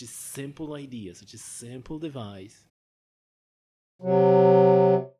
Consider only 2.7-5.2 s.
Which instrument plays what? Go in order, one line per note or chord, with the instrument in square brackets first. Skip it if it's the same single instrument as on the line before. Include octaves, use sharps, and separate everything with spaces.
[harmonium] C3 F#3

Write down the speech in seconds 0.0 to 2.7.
just simple idea such a simple device